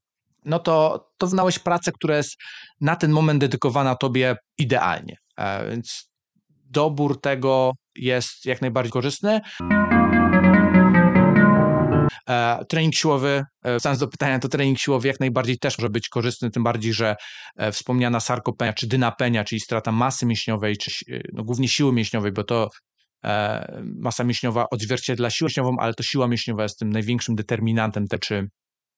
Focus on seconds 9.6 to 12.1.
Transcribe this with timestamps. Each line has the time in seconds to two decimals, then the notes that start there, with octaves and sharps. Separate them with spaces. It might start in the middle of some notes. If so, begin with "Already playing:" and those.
Already playing: F2
9.71 G#3
9.91 F2 G#2 A#3
10.13 A#3
10.19 F#2
10.33 F#3
10.44 F2 G#2 F#3
10.54 G#3
10.74 G#2 B2 F#3
10.94 F3
11.15 A#2 D3 F#3
11.36 G#3
11.56 B2 D#3
11.76 B2 D#3
11.92 D3